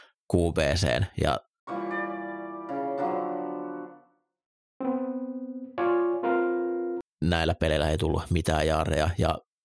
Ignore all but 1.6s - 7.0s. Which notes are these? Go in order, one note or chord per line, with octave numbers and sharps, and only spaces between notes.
A#2 E3 G3 C#6
D5
C#3
D3 F3 F#3 B3
B3 C4
F4 C#5 D5 G#5
C4 F4 A#4 B4 F5 A#5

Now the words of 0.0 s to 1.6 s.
QBCen ja